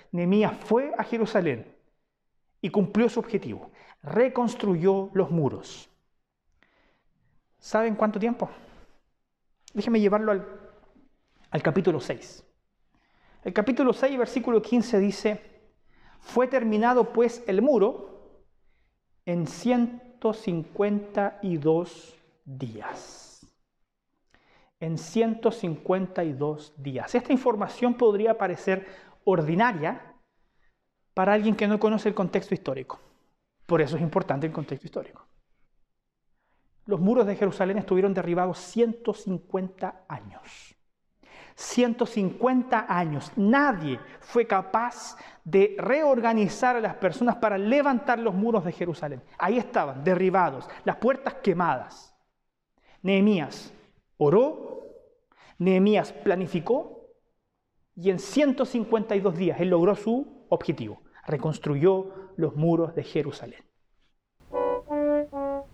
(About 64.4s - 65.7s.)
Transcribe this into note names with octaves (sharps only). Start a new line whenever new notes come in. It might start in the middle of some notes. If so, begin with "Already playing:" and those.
F#3 C#4 D4 B4
D4
C#4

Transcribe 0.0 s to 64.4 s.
Nehemías fue a Jerusalén y cumplió su objetivo. Reconstruyó los muros. ¿Saben cuánto tiempo? Déjenme llevarlo al, capítulo 6. El capítulo 6, versículo 15 dice, fue terminado pues el muro en 152 días. En 152 días. Esta información podría parecer ordinaria para alguien que no conoce el contexto histórico. Por eso es importante el contexto histórico. los muros de Jerusalén estuvieron derribados 150 años. 150 años. Nadie fue capaz de reorganizar a las personas para levantar los muros de Jerusalén. Ahí estaban, derribados, las puertas quemadas. Nehemías oró, Nehemías planificó y en 152 días él logró su objetivo. Reconstruyó los muros de Jerusalén.